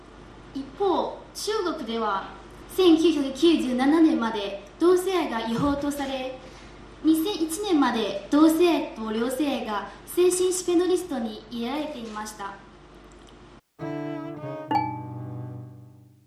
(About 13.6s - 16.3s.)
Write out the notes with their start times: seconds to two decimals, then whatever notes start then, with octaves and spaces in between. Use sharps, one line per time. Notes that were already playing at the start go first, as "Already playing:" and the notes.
13.79 D3 E4
14.38 C#3 D#4
14.71 G2 B2 D#4 G#5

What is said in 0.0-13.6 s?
一方中国では 1997年まで同性愛が違法とされ 2001年まで同性と両性が精神シペノリストに入れられていました。